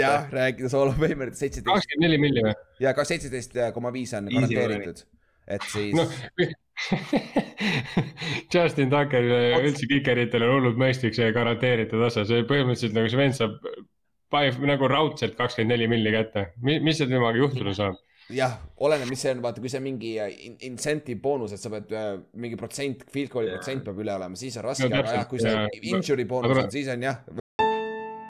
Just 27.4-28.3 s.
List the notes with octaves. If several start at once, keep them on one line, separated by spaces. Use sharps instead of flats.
A3 A5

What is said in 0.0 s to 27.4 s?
jah, rääkides Hall of Fameritest seitseteist kakskümmend neli või? ja ka seitseteist koma viis on garanteeritud, et siis noh, Justin Tucker üldse kikeritel on hullult mõistlik see garanteeritud osa, see põhimõtteliselt nagu see vend saab. paneb nagu raudselt kakskümmend neli milli kätte, mis, mis seal temaga juhtuda saab? jah, oleneb, mis see on, vaata, kui see mingi äh, in- incentive boonus, et sa pead äh, mingi protsent, field goal'i Jaa. protsent peab üle olema, siis on raske, No aga jah, kui see jaa. injury boonus on, siis on jah,